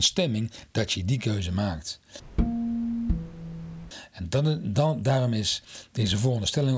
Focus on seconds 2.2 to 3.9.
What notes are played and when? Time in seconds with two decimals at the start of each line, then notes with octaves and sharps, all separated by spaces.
2.38 A#3
3.10 E3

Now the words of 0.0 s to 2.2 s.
stemming, dat je die keuze maakt?